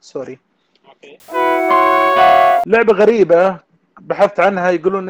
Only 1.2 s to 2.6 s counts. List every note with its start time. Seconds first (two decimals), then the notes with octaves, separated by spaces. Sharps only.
1.34 E4 F#4 B4 F#5
1.70 C#5 C6
2.16 F#4 B4 D5 E5 F5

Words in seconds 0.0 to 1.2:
sorry okay.